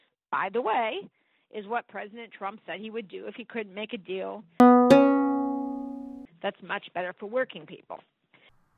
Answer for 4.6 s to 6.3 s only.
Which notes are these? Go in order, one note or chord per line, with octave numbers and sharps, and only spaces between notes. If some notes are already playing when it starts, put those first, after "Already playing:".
Already playing: B3
C#4